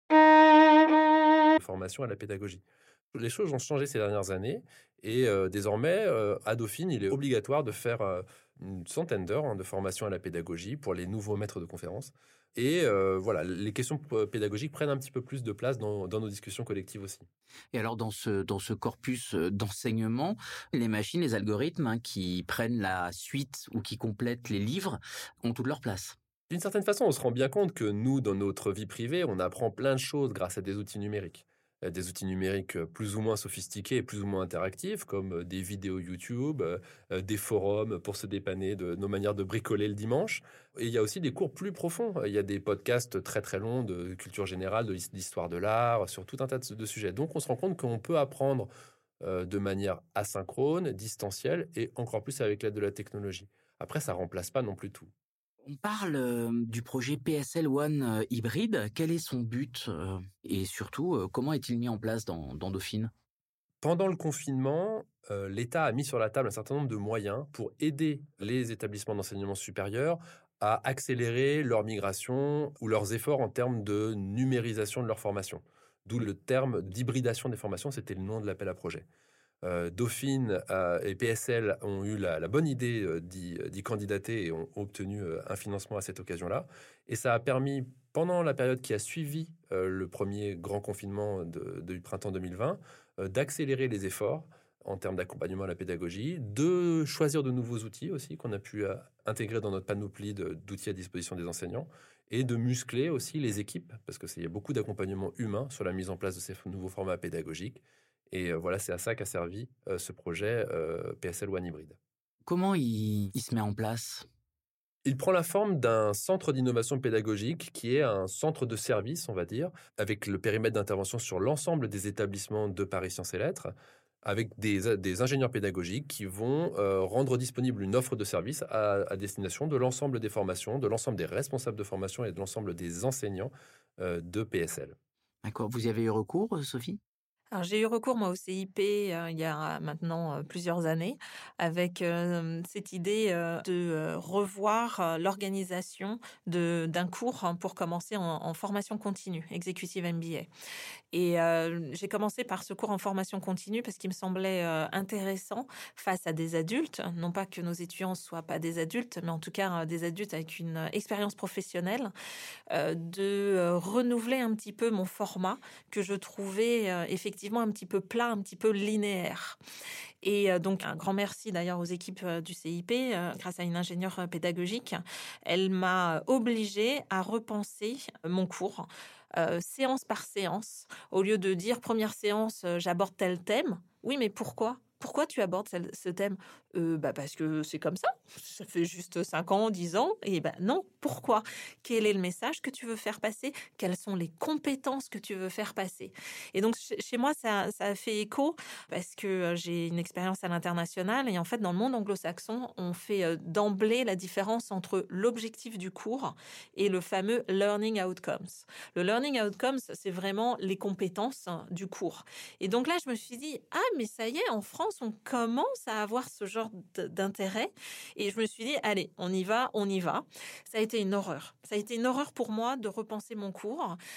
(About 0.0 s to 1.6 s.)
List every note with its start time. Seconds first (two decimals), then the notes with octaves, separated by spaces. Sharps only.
0.11 D#4
0.89 D#4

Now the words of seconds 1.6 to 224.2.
formation à la pédagogie. Les choses ont changé ces dernières années et euh, désormais, euh, à Dauphine, il est obligatoire de faire euh, une centaine d'heures hein, de formation à la pédagogie pour les nouveaux maîtres de conférences. Et voilà, les questions pédagogiques prennent un petit peu plus de place dans, dans nos discussions collectives aussi. Et alors dans ce dans ce corpus d'enseignement, les machines, les algorithmes hein, qui prennent la suite ou qui complètent les livres ont toute leur place. D'une certaine façon, on se rend bien compte que nous, dans notre vie privée, on apprend plein de choses grâce à des outils numériques. Euh, des outils numériques euh, plus ou moins sophistiqués et plus ou moins interactifs, comme euh, des vidéos YouTube, des forums pour se dépanner de nos manières de bricoler le dimanche. Et il y a aussi des cours plus profonds. Il y a des podcasts très très longs de culture générale, de l'histoire de l'art, sur tout un tas de sujets. Donc on se rend compte qu'on peut apprendre de manière asynchrone, distancielle et encore plus avec l'aide de la technologie. Après, ça remplace pas non plus tout. On parle euh, du projet PSL One euh, hybride. Quel est son but euh, et surtout comment est-il mis en place dans, Dauphine? Pendant le confinement, l'État a mis sur la table un certain nombre de moyens pour aider les établissements d'enseignement supérieur à accélérer leur migration ou leurs efforts en termes de numérisation de leur formation. D'où le terme d'hybridation des formations, c'était le nom de l'appel à projet. Euh, Dauphine euh, et PSL ont eu la, bonne idée euh, d'y candidater et ont obtenu un financement à cette occasion-là. Et ça a permis, pendant la période qui a suivi le premier grand confinement du printemps 2020, d'accélérer les efforts en termes d'accompagnement à la pédagogie, de choisir de nouveaux outils aussi qu'on a pu intégrer dans notre panoplie d'outils à disposition des enseignants et de muscler aussi les équipes parce qu'il y a beaucoup d'accompagnement humain sur la mise en place de ces nouveaux formats pédagogiques et euh, voilà, c'est à ça qu'a servi euh, ce projet euh, PSL One Hybrid. Comment il, se met en place? Il prend la forme d'un centre d'innovation pédagogique qui est un centre de service, on va dire, avec le périmètre d'intervention sur l'ensemble des établissements de Paris Sciences et Lettres, avec des, ingénieurs pédagogiques qui vont rendre disponible une offre de service à, destination de l'ensemble des formations, de l'ensemble des responsables de formation et de l'ensemble des enseignants de PSL. D'accord. Vous y avez eu recours, Sophie? Alors j'ai eu recours moi au CIP euh, il y a maintenant euh, plusieurs années avec euh, cette idée de revoir l'organisation d'un cours hein, pour commencer en, en, formation continue, executive MBA. Et j'ai commencé par ce cours en formation continue parce qu'il me semblait intéressant face à des adultes, non pas que nos étudiants soient pas des adultes, mais en tout cas des adultes avec une expérience professionnelle, de renouveler un petit peu mon format que je trouvais effectivement un petit peu plat, un petit peu linéaire. Et euh, donc un grand merci d'ailleurs aux équipes euh, du CIP, euh, grâce à une ingénieure pédagogique, elle m'a obligée à repenser mon cours. séance par séance, au lieu de dire première séance, j'aborde tel thème. Oui, mais pourquoi? Pourquoi tu abordes ce thème? Euh, bah Parce que c'est comme ça. Ça fait juste 5 ans, 10 ans. Et ben non, pourquoi? Quel est le message que tu veux faire passer? Quelles sont les compétences que tu veux faire passer? Et donc, chez moi, ça, ça fait écho parce que euh, j'ai une expérience à l'international. Et en fait, dans le monde anglo-saxon, on fait euh, d'emblée la différence entre l'objectif du cours et le fameux learning outcomes. Le learning outcomes, c'est vraiment les compétences hein, du cours. Et donc là, je me suis dit, ah, mais ça y est, en France, on commence à avoir ce genre d'intérêt. Et je me suis dit, allez, on y va, on y va. Ça a été une horreur. Ça a été une horreur pour moi de repenser mon cours.